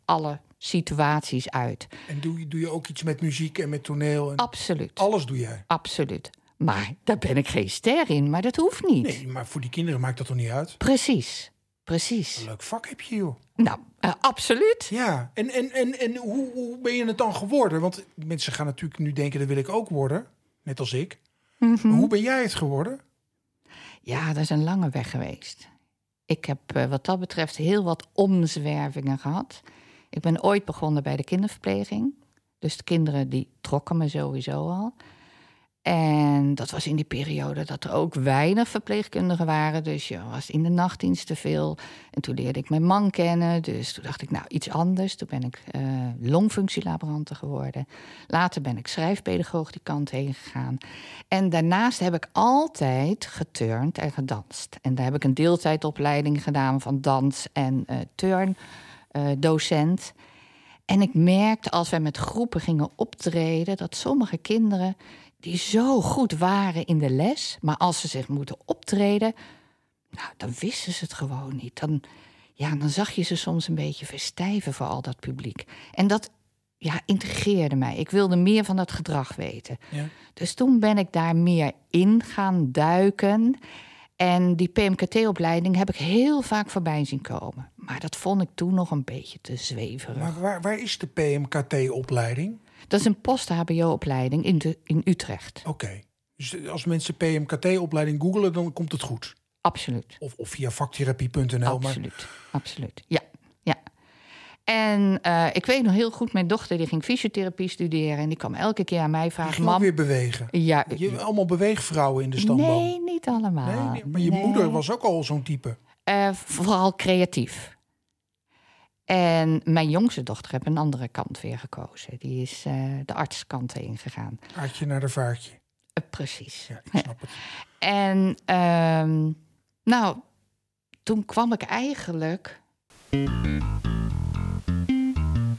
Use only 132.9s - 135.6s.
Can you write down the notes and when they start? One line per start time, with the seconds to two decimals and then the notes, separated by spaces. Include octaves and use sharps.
133.13 C#3
133.27 A#1
133.44 D2
133.61 G#1
133.85 A1
134.10 E1
134.34 F1
134.68 F2
134.89 C4
135.16 D#2
135.35 A#2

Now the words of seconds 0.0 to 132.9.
alle situaties uit. En doe, je- doe je ook iets met muziek en met toneel? En Absoluut. alles doe jij? Absoluut. Maar daar ben ik geen ster in, maar dat hoeft niet. Nee, maar voor die kinderen maakt dat toch niet uit? Precies. Precies. Een leuk vak heb je, joh. Nou, eh, absoluut. Ja, en, en, en, en hoe, hoe ben je het dan geworden? Want mensen gaan natuurlijk nu denken, dat wil ik ook worden. Net als ik. Mhm. Hoe ben jij het geworden? Ja, dat is een lange weg geweest. Ik heb eh, wat dat betreft heel wat omzwervingen gehad. Ik ben ooit begonnen bij de kinderverpleging. Dus de kinderen die trokken me sowieso al. En dat was in die periode dat er ook weinig verpleegkundigen waren. Dus je was in de nachtdienst te veel. En toen leerde ik mijn man kennen. Dus toen dacht ik, nou, iets anders. Toen ben ik longfunctielaborante geworden. Later ben ik schrijfpedagoog die kant heen gegaan. En daarnaast heb ik altijd geturnd en gedanst. En daar heb ik een deeltijdopleiding gedaan van dans en eh turn, eh, docent. En ik merkte als wij met groepen gingen optreden, dat sommige kinderen die zo goed waren in de les, maar als ze zich moeten optreden, nou, dan wisten ze het gewoon niet. Dan, ja, dan zag je ze soms een beetje verstijven voor al dat publiek. En dat ja, integreerde mij. Ik wilde meer van dat gedrag weten. Ja. Dus toen ben ik daar meer in gaan duiken. En die PMKT-opleiding heb ik heel vaak voorbij zien komen. Maar dat vond ik toen nog een beetje te zweverig. Maar waar, waar is de PMKT-opleiding? Dat is een post-HBO-opleiding in, de- in Utrecht. Oké. Dus als mensen PMKT-opleiding googelen, dan komt het goed. Absoluut. Of, of via vaktherapie.nl. Maar absoluut. Absoluut. Ja, ja. En uh, ik weet nog heel goed, mijn dochter die ging fysiotherapie studeren. En die kwam elke keer aan mij vragen... Mam, weer bewegen? Ja. Je allemaal beweegvrouwen in de stamboom? Nee, niet allemaal. Nee, maar je Nee. moeder was ook al zo'n type. Eh, vooral creatief. En mijn jongste dochter heeft een andere kant weer gekozen. Die is eh, de artskant ingegaan. Aardje naar de vaartje. Eh, precies. Ja, ik snap het. En ehm, nou, toen kwam ik eigenlijk